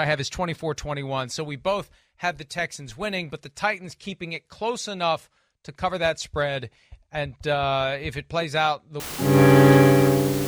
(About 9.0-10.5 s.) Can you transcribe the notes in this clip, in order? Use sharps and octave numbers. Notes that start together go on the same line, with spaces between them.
G2 C#3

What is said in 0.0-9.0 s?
I have is 24 21. So we both have the Texans winning, but the Titans keeping it close enough to cover that spread. And uh, if it plays out the